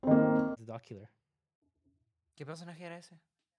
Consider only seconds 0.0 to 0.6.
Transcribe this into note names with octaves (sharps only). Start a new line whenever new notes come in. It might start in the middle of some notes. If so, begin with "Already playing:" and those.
D#3 A#3 C4